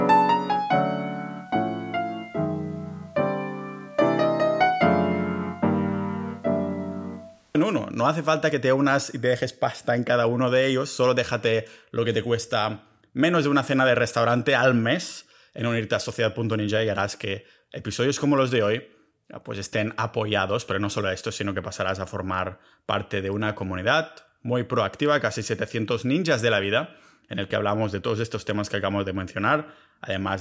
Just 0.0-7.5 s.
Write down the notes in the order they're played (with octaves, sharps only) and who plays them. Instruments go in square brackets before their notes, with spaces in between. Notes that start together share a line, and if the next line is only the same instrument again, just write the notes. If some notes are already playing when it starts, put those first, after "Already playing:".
Already playing: [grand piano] C#3 F#3 B3 D4
A5
A#5
G#5
D3 F#3 A3 C#4 F#5
A2 F3 A3 C#4 F#5
F5
F#2 D#3 G#3 E5
D3 G3 C4 D5
C3 E3 A3 D4 D5
D#5
D#5
F#5
F#2 C#3 F3 A3 D4 F5
G2 D#3 G3 A#3
F#2 D3 G3 A#3 D4 E5